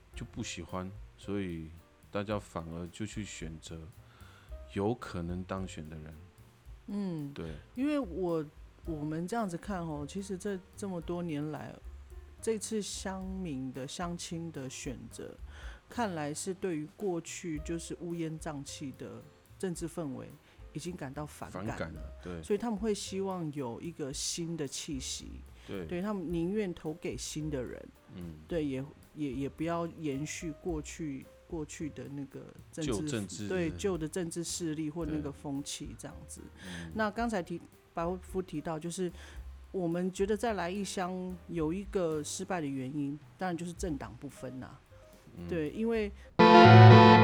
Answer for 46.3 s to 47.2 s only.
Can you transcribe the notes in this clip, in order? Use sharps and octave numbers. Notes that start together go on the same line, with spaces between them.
F3 A3 B4
F4
A2 F#4
F3 A3 B4